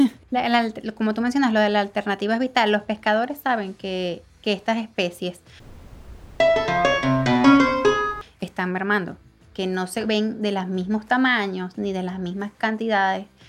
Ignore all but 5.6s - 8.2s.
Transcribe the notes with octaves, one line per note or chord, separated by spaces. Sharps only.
E5
A4
F3
C#5
C3
B2
C#4
C5
G#4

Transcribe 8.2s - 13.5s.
están mermando, que no se ven de los mismos tamaños ni de las mismas cantidades